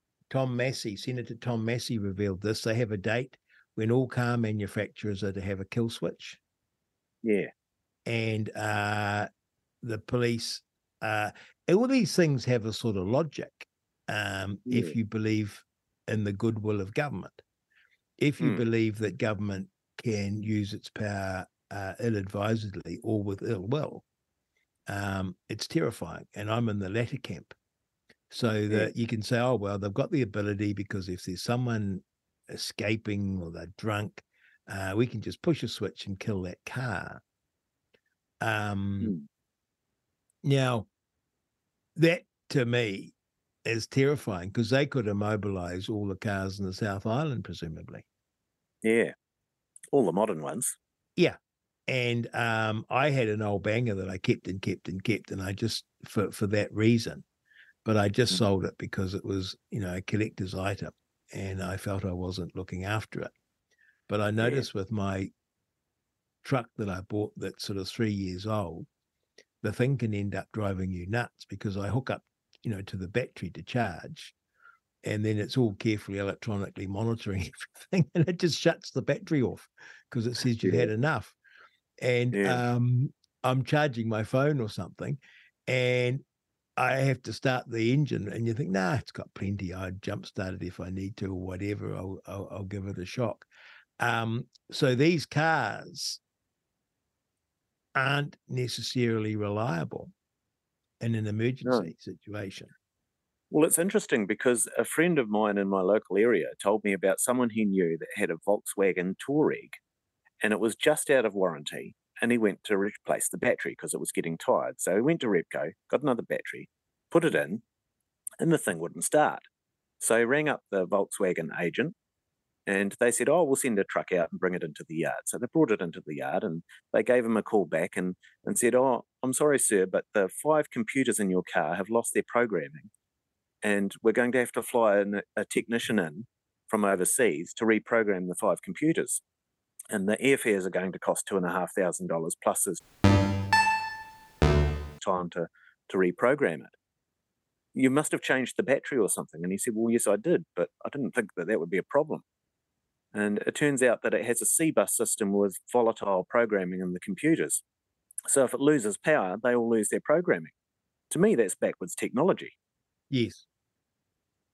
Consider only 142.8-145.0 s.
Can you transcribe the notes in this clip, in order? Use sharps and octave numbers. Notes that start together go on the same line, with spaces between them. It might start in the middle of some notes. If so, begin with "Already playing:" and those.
G2
A5
D2